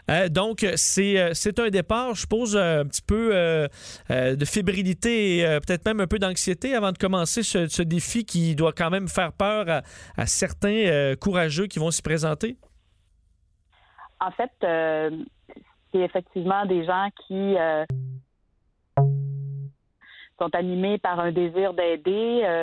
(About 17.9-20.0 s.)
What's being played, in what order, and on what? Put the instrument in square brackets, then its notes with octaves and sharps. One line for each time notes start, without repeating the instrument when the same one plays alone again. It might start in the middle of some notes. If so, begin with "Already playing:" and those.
Already playing: [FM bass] C3
C#3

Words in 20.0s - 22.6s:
sont animés par un désir d'aider,